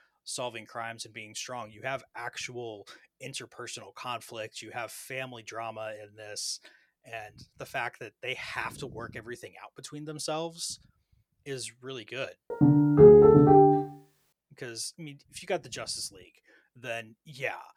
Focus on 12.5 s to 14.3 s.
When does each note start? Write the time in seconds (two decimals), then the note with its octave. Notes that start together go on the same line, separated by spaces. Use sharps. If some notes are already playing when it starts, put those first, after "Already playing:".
Already playing: A#4
12.61 D3
12.97 D2 G#4
13.22 A4
13.34 D3
13.47 G4